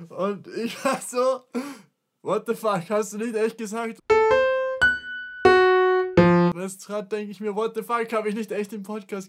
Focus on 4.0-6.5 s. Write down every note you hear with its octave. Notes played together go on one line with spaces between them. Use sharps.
A4
C5
F#6
F#4
F3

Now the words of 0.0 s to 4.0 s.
Und ich war so, what the fuck, hast du nicht echt gesagt?